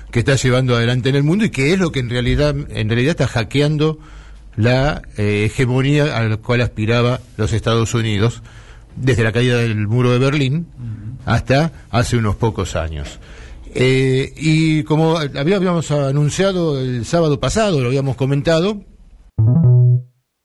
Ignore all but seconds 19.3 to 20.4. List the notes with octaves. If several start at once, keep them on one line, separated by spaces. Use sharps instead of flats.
A2
B2
E3
B2